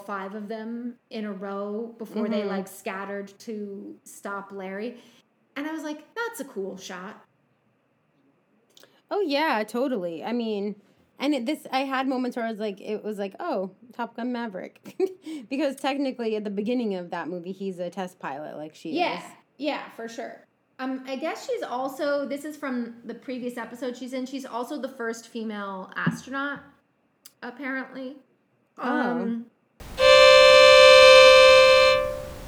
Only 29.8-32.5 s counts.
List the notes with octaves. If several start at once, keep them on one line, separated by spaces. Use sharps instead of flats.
C5 D5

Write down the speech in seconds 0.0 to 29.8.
five of them in a row before they like scattered to stop Larry. And I was like, that's a cool shot. Oh yeah, totally. I mean, and it, this I had moments where I was like, it was like, oh, Top Gun Maverick, because technically at the beginning of that movie, he's a test pilot, like she Yeah, is. yeah, for sure. Um, I guess she's also. This is from the previous episode she's in. She's also the first female astronaut, apparently. Um,